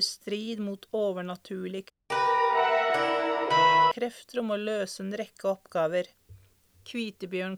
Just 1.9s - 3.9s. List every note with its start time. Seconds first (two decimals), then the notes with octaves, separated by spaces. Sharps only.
2.10 G4 A#4 B4 A#5
2.54 E5 F#5
2.94 D4 E4
3.50 D#3 B4 E5 B5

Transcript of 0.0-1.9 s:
strid mot overnaturlige